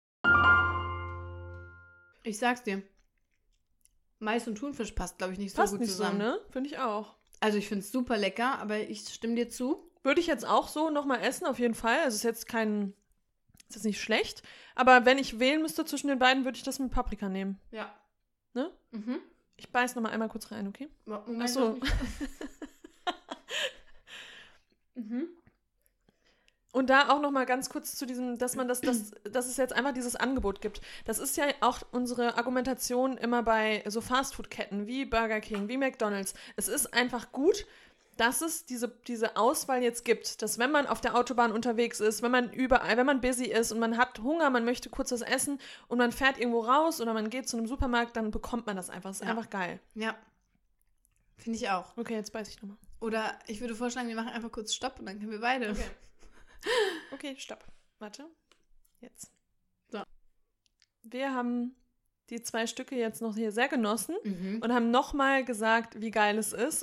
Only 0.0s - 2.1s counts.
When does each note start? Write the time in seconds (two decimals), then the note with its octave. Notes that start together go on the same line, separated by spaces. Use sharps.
0.24 F2 F3 F6
0.34 D6
0.44 C6 F6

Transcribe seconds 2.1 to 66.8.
Ich sag's dir. Mais und Thunfisch passt, glaube ich, nicht so Passt gut nicht zusammen. so, ne? Finde ich auch. Also ich finde es super lecker, aber ich stimme dir zu. Würde ich jetzt auch so nochmal essen, auf jeden Fall. Also ist jetzt kein. Ist jetzt nicht schlecht. Aber wenn ich wählen müsste zwischen den beiden, würde ich das mit Paprika nehmen. Ja. Ne? Mhm. Ich beiß nochmal einmal kurz rein, okay? Moment, Ach so. mhm. Und da auch noch mal ganz kurz zu diesem, dass man das, das, dass es jetzt einfach dieses Angebot gibt. Das ist ja auch unsere Argumentation immer bei so Fastfood-Ketten wie Burger King, wie McDonald's. Es ist einfach gut, dass es diese, diese Auswahl jetzt gibt, dass wenn man auf der Autobahn unterwegs ist, wenn man überall, wenn man busy ist und man hat Hunger, man möchte kurz was essen und man fährt irgendwo raus oder man geht zu einem Supermarkt, dann bekommt man das einfach. Das ist Ja. einfach geil. Ja. Finde ich auch. Okay, jetzt beiß ich nochmal. Oder ich würde vorschlagen, wir machen einfach kurz Stopp und dann können wir beide. Okay, stopp. Warte. Jetzt. So. Wir haben die zwei Stücke jetzt noch hier sehr genossen Mhm. und haben nochmal gesagt, wie geil es ist.